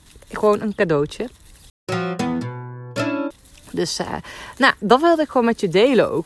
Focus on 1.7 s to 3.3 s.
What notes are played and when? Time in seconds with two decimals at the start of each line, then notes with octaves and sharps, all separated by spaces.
1.89 F3 F#3
2.19 E2 B3
2.41 B2
2.96 C#4 D4 E4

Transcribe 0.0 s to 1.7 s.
gewoon een cadeautje.